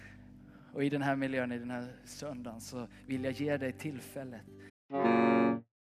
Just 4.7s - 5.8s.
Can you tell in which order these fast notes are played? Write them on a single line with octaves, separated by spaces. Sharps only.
C#3 F#2 A#2